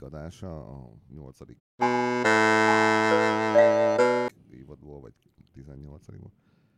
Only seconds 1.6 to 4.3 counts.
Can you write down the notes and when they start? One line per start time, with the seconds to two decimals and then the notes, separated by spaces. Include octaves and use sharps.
1.81 B2 G#5 C6
2.24 A2 C5
2.68 G#5 C6
3.11 B4
3.55 D5 F5
3.98 B2 B4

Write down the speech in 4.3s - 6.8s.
évadból, vagy 18 ból